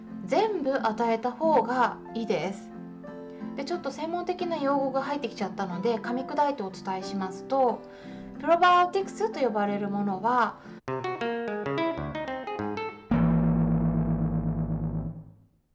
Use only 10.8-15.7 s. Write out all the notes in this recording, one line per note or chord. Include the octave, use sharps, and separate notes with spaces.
C3
F#4
A#3
G#3
C#3
E4
D2
D#4
C4
G#4
G#2
A4
G#1 E3 A#3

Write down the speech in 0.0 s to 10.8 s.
全部与えた方がいいです。でちょっと専門的な用語が入ってきちゃったので噛み砕いてお伝えしますとプロバイオティクスと呼ばれるものは